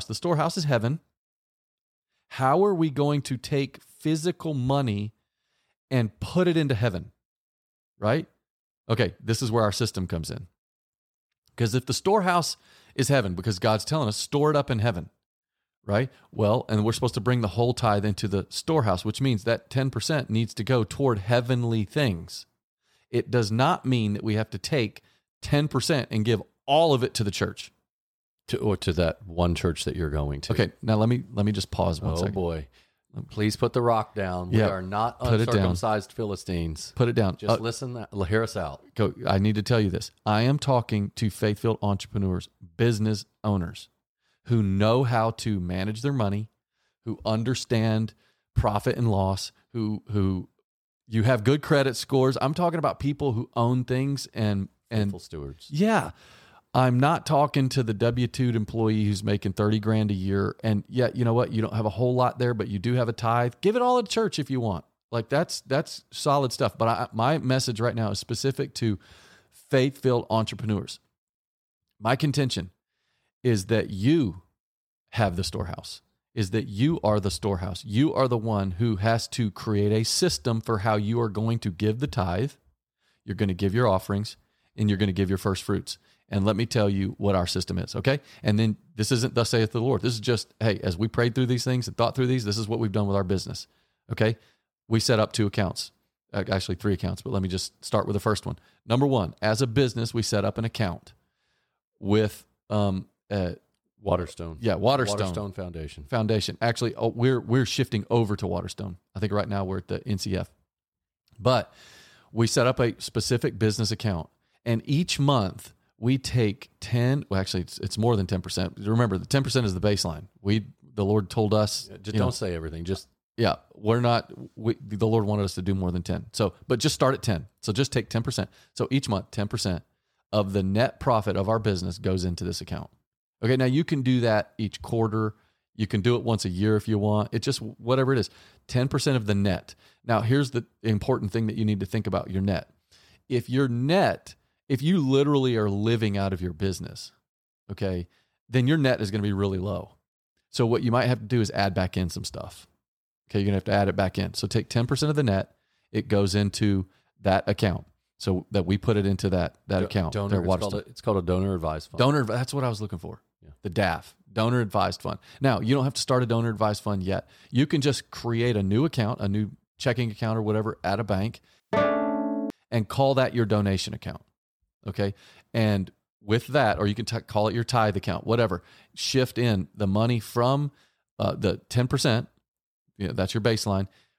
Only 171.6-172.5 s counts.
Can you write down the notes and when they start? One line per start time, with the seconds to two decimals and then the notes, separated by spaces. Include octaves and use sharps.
171.73 A3
171.76 D4
171.80 C#4